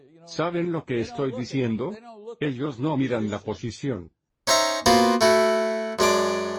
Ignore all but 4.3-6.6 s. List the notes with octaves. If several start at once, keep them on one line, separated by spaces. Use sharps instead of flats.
C#4 D#4 C5 E5 A#5
A#3 B3 F4 F#4 C5
A3 E4 F#4
F#2 G#3 D4 D6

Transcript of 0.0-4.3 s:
¿Saben lo que estoy diciendo? Ellos no miran la posición.